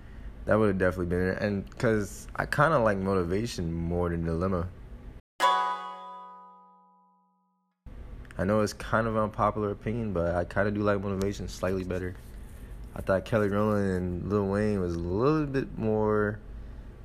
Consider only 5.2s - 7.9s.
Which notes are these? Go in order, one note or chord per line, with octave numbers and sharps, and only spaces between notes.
F#3 G#4 B4 C#5